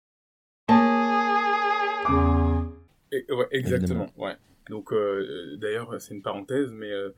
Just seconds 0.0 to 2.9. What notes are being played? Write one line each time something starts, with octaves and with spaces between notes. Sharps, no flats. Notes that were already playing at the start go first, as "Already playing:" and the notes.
A#3 G#4 C#5 A5
E2 C#3 D6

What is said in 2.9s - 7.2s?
ouais, exactement. Ouais. Donc, euh, d'ailleurs, c'est une parenthèse, mais